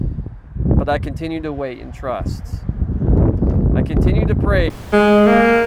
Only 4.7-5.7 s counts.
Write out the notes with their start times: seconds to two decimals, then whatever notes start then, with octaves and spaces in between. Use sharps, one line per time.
4.93 G#3
5.27 A#3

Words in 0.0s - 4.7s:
but I continued to wait and trust. I continued to pray.